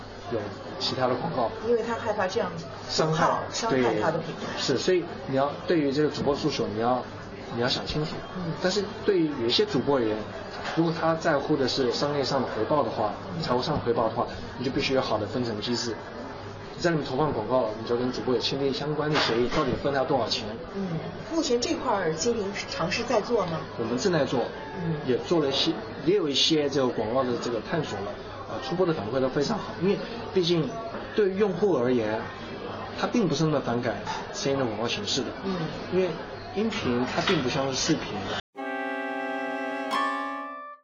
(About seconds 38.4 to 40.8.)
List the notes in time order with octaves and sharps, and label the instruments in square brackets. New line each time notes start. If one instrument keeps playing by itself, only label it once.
[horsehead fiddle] C4 E5 [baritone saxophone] C#4 [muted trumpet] G4
[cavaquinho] D5 C6 C#6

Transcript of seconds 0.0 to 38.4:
有其他的广告，因为他害怕这样伤害伤害他的品牌。是，所以你要对于这个主播诉求，你要你要想清楚。但是对于有一些主播而言，如果他在乎的是商业上的回报的话，财务上的回报的话，你就必须有好的分成机制。在里面投放广告，你就跟主播有签订相关的协议，到底分他多少钱？嗯，目前这块儿蜻蜓尝试在做吗？我们正在做，嗯，也做了一些，也有一些这个广告的这个探索了，啊，初步的反馈都非常好。因为毕竟对于用户而言，他并不是那么反感声音的广告形式的，嗯，因为音频它并不像是视频，